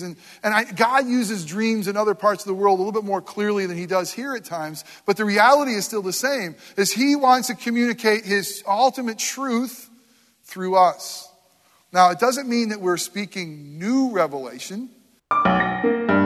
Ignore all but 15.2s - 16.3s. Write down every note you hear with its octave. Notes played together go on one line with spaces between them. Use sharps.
D6
B1
A#6
A#3
G2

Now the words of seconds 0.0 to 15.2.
And, and I, God uses dreams in other parts of the world a little bit more clearly than he does here at times. But the reality is still the same, is he wants to communicate his ultimate truth through us. Now, it doesn't mean that we're speaking new revelation.